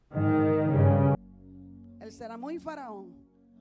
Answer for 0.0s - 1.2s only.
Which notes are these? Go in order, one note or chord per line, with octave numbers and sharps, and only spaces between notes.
G#2 D#3
G2 C#3